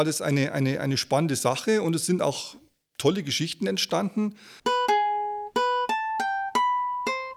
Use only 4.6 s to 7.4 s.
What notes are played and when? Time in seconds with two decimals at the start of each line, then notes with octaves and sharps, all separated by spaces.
4.66 B4
4.88 G#4
5.56 B4
5.89 A5
6.20 G5
6.55 B5
7.07 C5